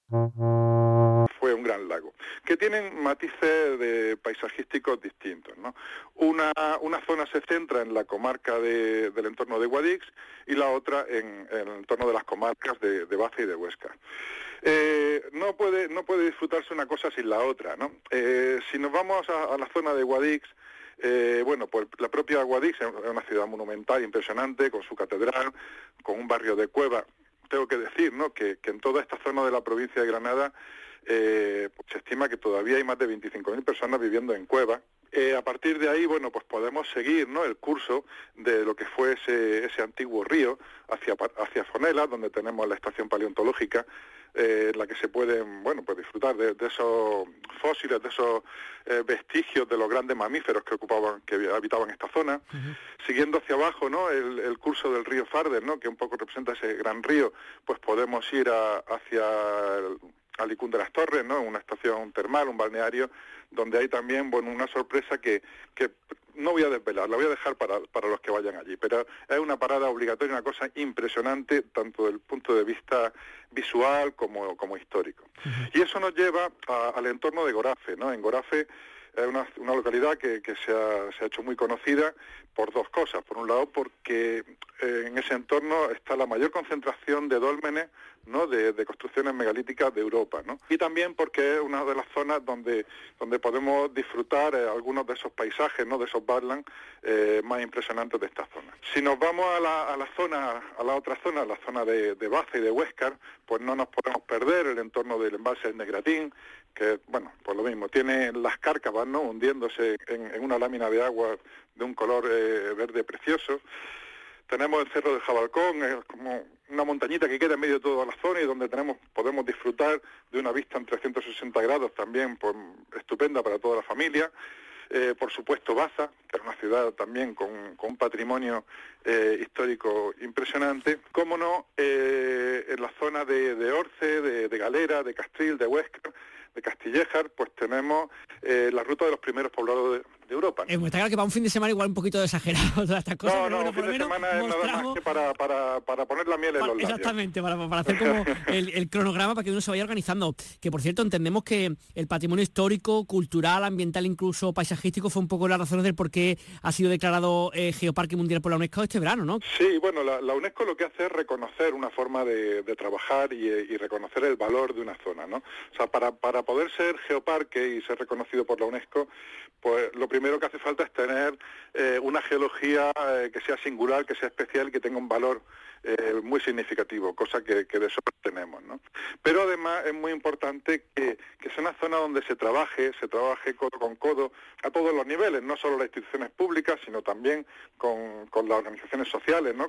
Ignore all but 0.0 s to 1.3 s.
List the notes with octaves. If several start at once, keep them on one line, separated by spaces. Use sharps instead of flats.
A#2
A#2